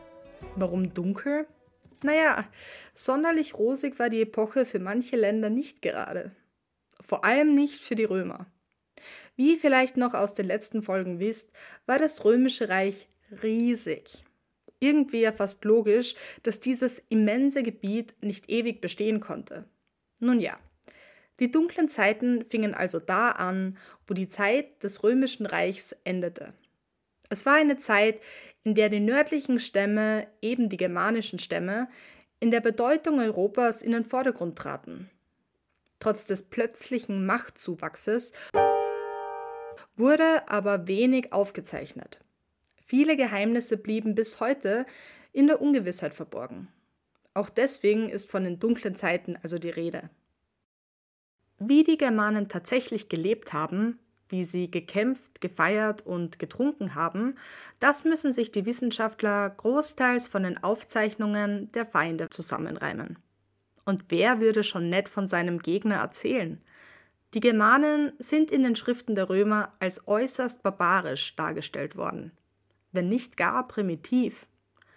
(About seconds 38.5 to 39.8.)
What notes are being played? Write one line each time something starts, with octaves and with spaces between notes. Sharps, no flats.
G#4 A#4 D5 G5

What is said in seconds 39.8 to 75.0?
wurde aber wenig aufgezeichnet. Viele Geheimnisse blieben bis heute in der Ungewissheit verborgen. Auch deswegen ist von den dunklen Zeiten also die Rede. Wie die Germanen tatsächlich gelebt haben, wie sie gekämpft, gefeiert und getrunken haben, das müssen sich die Wissenschaftler großteils von den Aufzeichnungen der Feinde zusammenreimen. Und wer würde schon nett von seinem Gegner erzählen? Die Germanen sind in den Schriften der Römer als äußerst barbarisch dargestellt worden, wenn nicht gar primitiv.